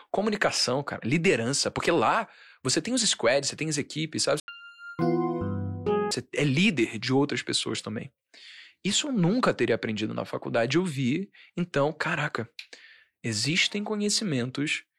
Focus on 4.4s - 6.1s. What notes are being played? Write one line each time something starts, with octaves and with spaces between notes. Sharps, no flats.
F6
E3 B3 F4 F#5 C6
G2
F#3 G#3 G#4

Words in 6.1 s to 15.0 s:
Você é líder de outras pessoas também. Isso eu nunca teria aprendido na faculdade. Eu vi, então, caraca, existem conhecimentos